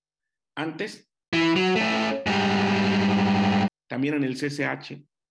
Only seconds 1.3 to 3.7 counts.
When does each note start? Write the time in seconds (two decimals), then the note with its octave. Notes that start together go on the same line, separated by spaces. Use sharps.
1.33 E3
1.56 F#3
1.76 A3 C#4
2.26 G#2 G3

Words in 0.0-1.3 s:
Antes,